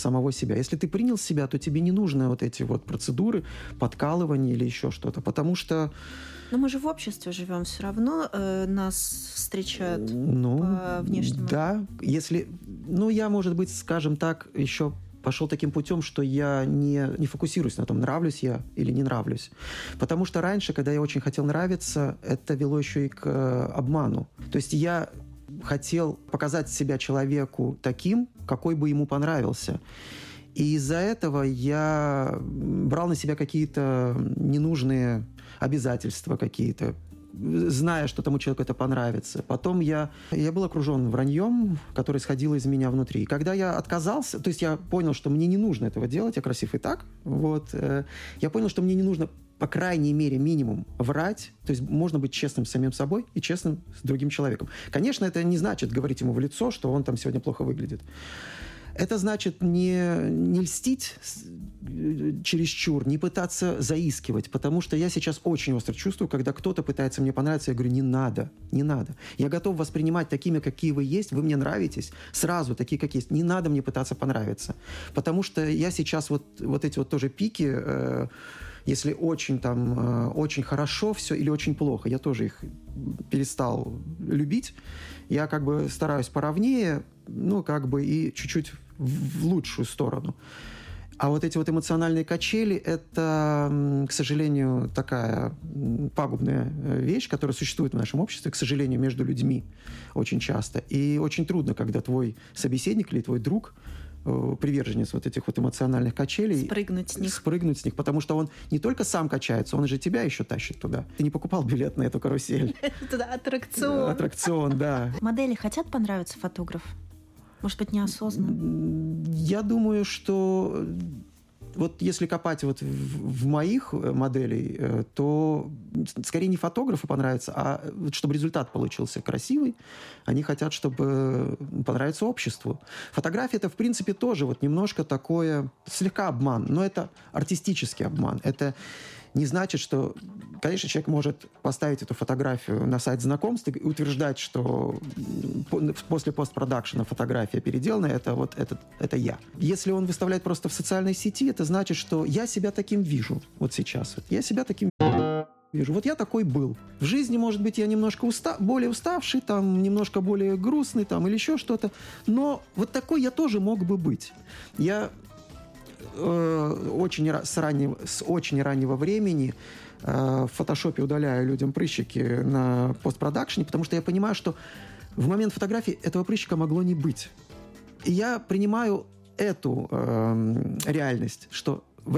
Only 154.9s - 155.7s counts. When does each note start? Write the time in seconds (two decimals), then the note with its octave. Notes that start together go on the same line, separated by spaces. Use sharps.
155.00 D#3
155.06 B2
155.12 F2
155.18 D#3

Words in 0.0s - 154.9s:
самого себя. Если ты принял себя, то тебе не нужны вот эти вот процедуры подкалывания или еще что-то, потому что но мы же в обществе живем, все равно э, нас встречают ну, по внешнему. Да, если, ну я, может быть, скажем так, еще пошел таким путем, что я не, не фокусируюсь на том, нравлюсь я или не нравлюсь. Потому что раньше, когда я очень хотел нравиться, это вело еще и к э, обману. То есть я хотел показать себя человеку таким, какой бы ему понравился. И из-за этого я брал на себя какие-то ненужные обязательства какие-то, зная, что тому человеку это понравится. Потом я, я был окружен враньем, которое исходило из меня внутри. И когда я отказался, то есть я понял, что мне не нужно этого делать, я красив и так, вот, э, я понял, что мне не нужно по крайней мере, минимум врать. То есть можно быть честным с самим собой и честным с другим человеком. Конечно, это не значит говорить ему в лицо, что он там сегодня плохо выглядит. Это значит не, не льстить чересчур, не пытаться заискивать, потому что я сейчас очень остро чувствую, когда кто-то пытается мне понравиться, я говорю, не надо, не надо. Я готов воспринимать такими, какие вы есть, вы мне нравитесь, сразу такие, как есть. Не надо мне пытаться понравиться. Потому что я сейчас вот, вот эти вот тоже пики, э, если очень там, э, очень хорошо все или очень плохо, я тоже их перестал любить. Я как бы стараюсь поровнее, ну, как бы и чуть-чуть в лучшую сторону. А вот эти вот эмоциональные качели– это, к сожалению, такая пагубная э, вещь, которая существует в нашем обществе, к сожалению, между людьми очень часто. И очень трудно, когда твой собеседник или твой друг э, приверженец вот этих вот эмоциональных качелей. Спрыгнуть с них. Спрыгнуть с них, потому что он не только сам качается, он же тебя еще тащит туда. Ты не покупал билет на эту карусель. Туда аттракцион. Аттракцион, да. Модели хотят понравиться фотограф? Может быть, неосознанно? Я думаю, что вот если копать вот в, в моих э, моделей, э, то скорее не фотографу понравится, а чтобы результат получился красивый. Они хотят, чтобы понравиться обществу. Фотография это, в принципе, тоже вот немножко такое, слегка обман, но это артистический обман. Это не значит, что, конечно, человек может поставить эту фотографию на сайт знакомств и утверждать, что после постпродакшена фотография переделана, это вот это, это я. Если он выставляет просто в социальной сети, это значит, что я себя таким вижу вот сейчас. Вот я себя таким